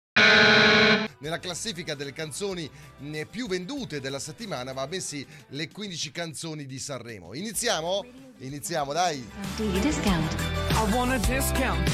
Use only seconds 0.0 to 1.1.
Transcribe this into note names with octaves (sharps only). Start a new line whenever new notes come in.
G#3 A3